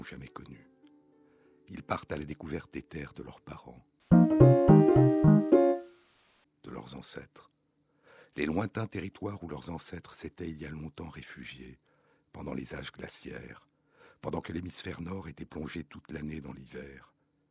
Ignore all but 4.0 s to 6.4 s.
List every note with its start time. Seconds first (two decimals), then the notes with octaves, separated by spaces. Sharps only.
4.11 F3 A#3 D#4
4.30 D#4
4.40 C3 C#4 F4
4.68 D#3 G#3 D#4 G4
4.88 F4
4.96 C3 D#4 G4
5.24 D#3 G#3
5.52 C#4 F4